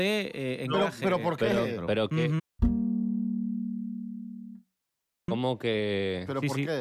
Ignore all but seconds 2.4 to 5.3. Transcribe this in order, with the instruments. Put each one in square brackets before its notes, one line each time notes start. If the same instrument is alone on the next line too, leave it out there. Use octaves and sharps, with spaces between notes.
[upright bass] G3 A#3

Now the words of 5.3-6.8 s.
¿cómo que...? Sí, sí.